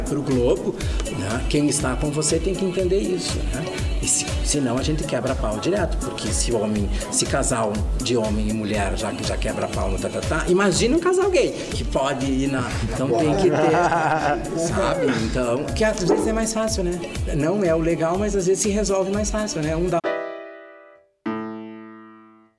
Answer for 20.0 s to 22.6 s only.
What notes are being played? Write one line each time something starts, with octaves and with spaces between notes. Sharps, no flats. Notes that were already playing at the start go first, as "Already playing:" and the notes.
E4 G4 B4 D5 D#5
A2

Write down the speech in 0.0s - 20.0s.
para o globo. Né, quem está com você tem que entender isso. Né, e se, senão a gente quebra pau direto, porque se homem, se casal de homem e mulher já, já quebra pau no tá, tá, tá, imagina um casal gay que pode ir na. Então tem que ter, sabe? Então, que às vezes é mais fácil, né? Não é o legal, mas às vezes se resolve mais fácil, né? Um dá